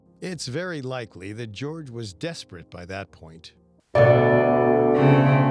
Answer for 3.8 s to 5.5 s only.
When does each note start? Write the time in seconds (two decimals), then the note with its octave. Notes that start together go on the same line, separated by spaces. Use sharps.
3.95 D2 B2 D3 D5
4.93 C#3 A3 C4